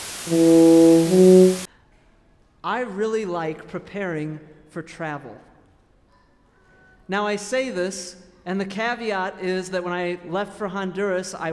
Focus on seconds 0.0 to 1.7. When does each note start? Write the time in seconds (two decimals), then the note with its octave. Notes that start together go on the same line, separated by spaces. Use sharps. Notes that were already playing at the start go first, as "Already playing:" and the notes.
0.29 E3
1.08 F#3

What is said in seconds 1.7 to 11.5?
I really like preparing for travel. Now, I say this, and the caveat is that when I left for Honduras, I